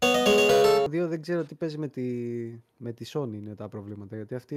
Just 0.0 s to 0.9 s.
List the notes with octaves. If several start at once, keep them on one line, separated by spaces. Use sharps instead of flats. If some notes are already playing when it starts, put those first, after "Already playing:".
B3 C#5
D#5
G#3 C#5
C#5
C#3 B4
A4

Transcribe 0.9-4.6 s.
2 δεν ξέρω τι παίζει με τη, με τη Sony είναι τα προβλήματα, γιατί αυτοί